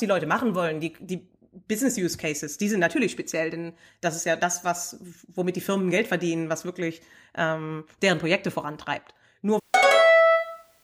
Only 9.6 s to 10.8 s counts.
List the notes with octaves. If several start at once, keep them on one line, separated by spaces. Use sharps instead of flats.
F#5
C#5
E5